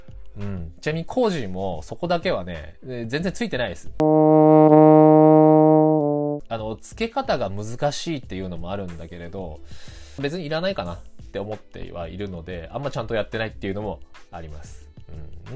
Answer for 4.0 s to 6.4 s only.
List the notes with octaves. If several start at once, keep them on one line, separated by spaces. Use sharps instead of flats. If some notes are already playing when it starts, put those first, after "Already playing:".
Already playing: D#3
D#3
D3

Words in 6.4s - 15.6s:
あの、付け方が難しいっていうのもあるんだけれど、別にいらないかなって思ってはいるので、あんまちゃんとやってないっていうのもあります。うん。